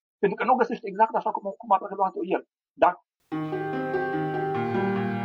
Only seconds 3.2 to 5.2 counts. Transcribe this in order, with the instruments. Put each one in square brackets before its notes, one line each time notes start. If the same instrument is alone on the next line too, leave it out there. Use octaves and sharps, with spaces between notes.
[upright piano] D#3
G4
C4
G4
D#3
G4
A#2
G3
A#2